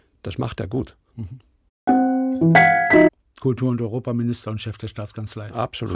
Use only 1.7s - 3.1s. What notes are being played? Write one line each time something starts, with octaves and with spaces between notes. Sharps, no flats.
C4 F#5
E3
F5 F#5 G#6 B6 C#7
F3 D#4 F#4 E5 B6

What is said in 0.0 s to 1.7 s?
das macht er gut. Mhm.